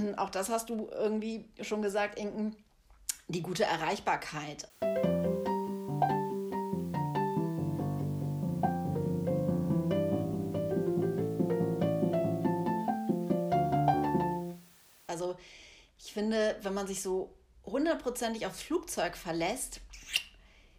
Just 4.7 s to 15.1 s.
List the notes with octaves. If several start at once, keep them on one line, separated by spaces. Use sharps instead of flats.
G3 E5
C5
F2 D5
G3 C5
G3 A#5
G3
D3
G5
G3 A5
G3
G3 A#5
F2
D3 A#5
G3 A5
E3
G1
G1
G1
G1
F2
F2 G5
G1
A#4
F2
G1 C5
F2
E3
G2 D5
A1
G2
A1 D5
G4
F3
F4
A1
G4
A1 A4
F3
A#4
A1
A1 D5
F3
E5
A1
F3 A5
A3 A5
A3 G5
F3
F3 D5
D2 F5
D3 F5
G5
D2
A5
F3
A5